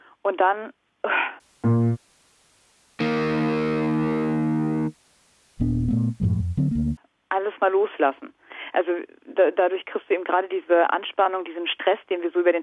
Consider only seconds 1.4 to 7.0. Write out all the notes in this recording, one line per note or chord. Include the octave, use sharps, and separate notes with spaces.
A#2
D#3 A#3
D#1 A#2 B3 D4
A#2 A3 B3
F#2 A2 F3 G#3
F2
D3 F#3 C4
D2 A#3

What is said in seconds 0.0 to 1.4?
und dann äh,